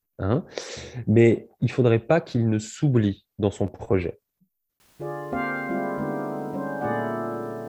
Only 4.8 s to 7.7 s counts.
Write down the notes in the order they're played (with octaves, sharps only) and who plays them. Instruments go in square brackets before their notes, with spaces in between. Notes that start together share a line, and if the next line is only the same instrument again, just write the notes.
[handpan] D3 F4 G#4 D5
A#3 C4 G4 C5 F5
G3 G#3 C4 E4 F4
D3 G#3 A3 B3 D#4 G4
G3 C#4 C5
A#2 A3 E4 G#4 D5 F#5